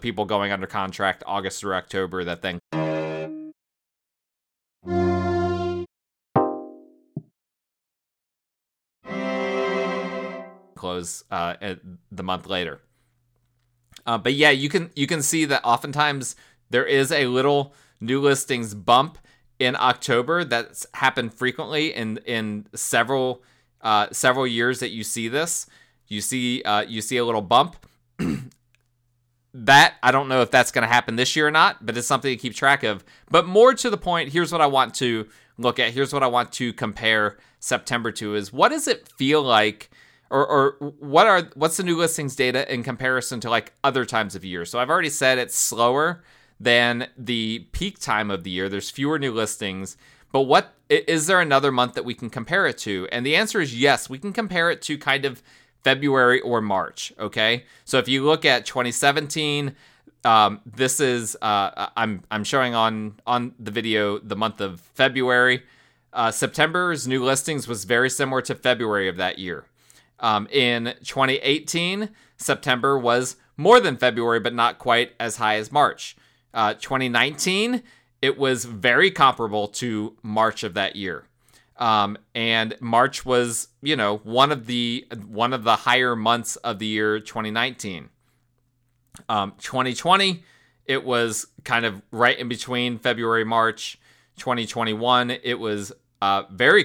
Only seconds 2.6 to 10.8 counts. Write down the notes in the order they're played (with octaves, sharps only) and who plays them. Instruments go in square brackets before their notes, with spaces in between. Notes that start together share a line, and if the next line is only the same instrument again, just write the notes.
[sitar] D#2
[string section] F#2 [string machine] F4
[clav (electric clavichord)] C4 D#4 F4 G4 A#4
[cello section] F#3 G3 C4 G4 C5 E5